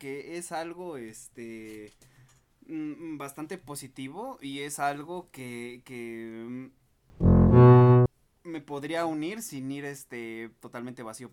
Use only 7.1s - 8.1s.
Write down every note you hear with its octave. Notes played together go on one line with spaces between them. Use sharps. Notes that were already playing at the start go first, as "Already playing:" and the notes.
F1
B2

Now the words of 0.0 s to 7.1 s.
que es algo, este, mm, bastante positivo y es algo que, que